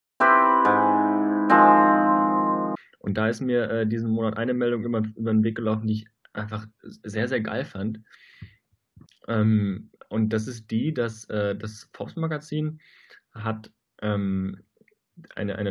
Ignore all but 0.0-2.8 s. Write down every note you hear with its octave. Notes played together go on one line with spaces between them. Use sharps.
C4 E4 G4 B4
G#2
D#3 F3 G#3 C4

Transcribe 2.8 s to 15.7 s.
Und da ist mir äh, diesen Monat eine Meldung über, über den Weg gelaufen, die ich einfach sehr, sehr geil fand. Ähm, und das ist die, dass äh, das Forbes Magazin hat ähm, eine, eine